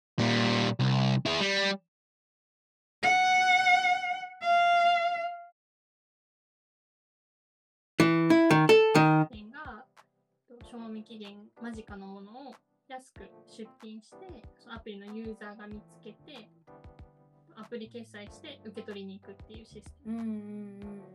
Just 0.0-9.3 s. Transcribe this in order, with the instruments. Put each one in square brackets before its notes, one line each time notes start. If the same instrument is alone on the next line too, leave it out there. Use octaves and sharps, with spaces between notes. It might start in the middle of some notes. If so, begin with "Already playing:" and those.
[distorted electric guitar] A#2 G3
C2
E4 G#4
G3
[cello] F#5
F5
[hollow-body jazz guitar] E3
E4
D#3
A4
D#3